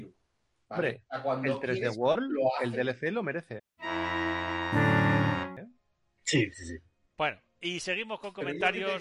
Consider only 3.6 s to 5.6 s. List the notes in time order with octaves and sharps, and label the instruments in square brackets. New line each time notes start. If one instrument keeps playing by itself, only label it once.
[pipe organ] F2 A#5 [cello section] E4
[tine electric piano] A2 D3 [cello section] F#3 C#4 [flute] D4